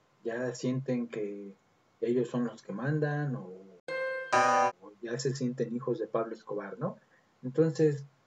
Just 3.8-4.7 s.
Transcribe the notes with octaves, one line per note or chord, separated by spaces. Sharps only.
C5
B2 D5 G5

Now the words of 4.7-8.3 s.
ya se sienten hijos de Pablo Escobar, ¿no? Entonces,